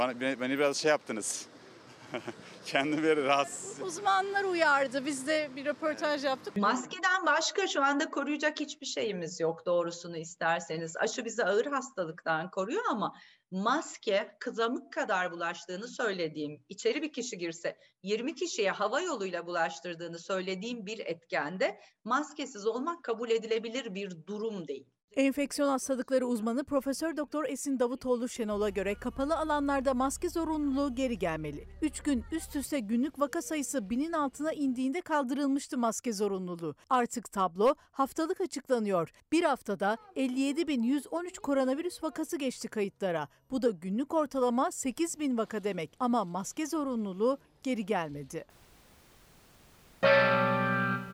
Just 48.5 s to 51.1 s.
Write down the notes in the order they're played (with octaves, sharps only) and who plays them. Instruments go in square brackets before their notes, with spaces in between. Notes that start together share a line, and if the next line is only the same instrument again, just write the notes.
[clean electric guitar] B1 G3 A4 [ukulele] C#5 D#5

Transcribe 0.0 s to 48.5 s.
Bana, beni, beni biraz şey yaptınız. Kendim bir rahatsız. Uzmanlar uyardı. Biz de bir röportaj yaptık. Maskeden başka şu anda koruyacak hiçbir şeyimiz yok doğrusunu isterseniz. Aşı bizi ağır hastalıktan koruyor ama maske kızamık kadar bulaştığını söylediğim, içeri bir kişi girse 20 kişiye hava yoluyla bulaştırdığını söylediğim bir etkende maskesiz olmak kabul edilebilir bir durum değil. Enfeksiyon hastalıkları uzmanı Profesör Doktor Esin Davutoğlu Şenol'a göre kapalı alanlarda maske zorunluluğu geri gelmeli. 3 gün üst üste günlük vaka sayısı binin altına indiğinde kaldırılmıştı maske zorunluluğu. Artık tablo haftalık açıklanıyor. Bir haftada 57.113 koronavirüs vakası geçti kayıtlara. Bu da günlük ortalama 8 bin vaka demek. Ama maske zorunluluğu geri gelmedi.